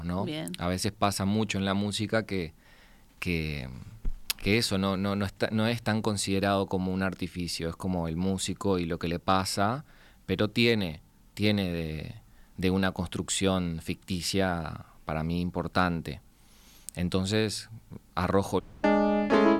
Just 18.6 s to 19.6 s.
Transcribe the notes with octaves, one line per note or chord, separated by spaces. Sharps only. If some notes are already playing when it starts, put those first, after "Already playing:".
G#3 D4
G#3 A3 C#4
E4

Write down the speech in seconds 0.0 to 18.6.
¿no? Bien. A veces pasa mucho en la música que, que, que eso no, no, no, está, no es tan considerado como un artificio, es como el músico y lo que le pasa, pero tiene, tiene de, de una construcción ficticia para mí importante. Entonces arrojo